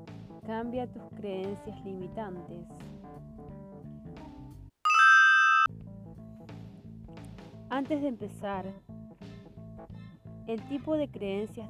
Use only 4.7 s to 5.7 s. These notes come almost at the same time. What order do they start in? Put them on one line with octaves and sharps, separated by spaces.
D#6 E7 E6 G6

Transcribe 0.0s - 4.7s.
cambia tus creencias limitantes.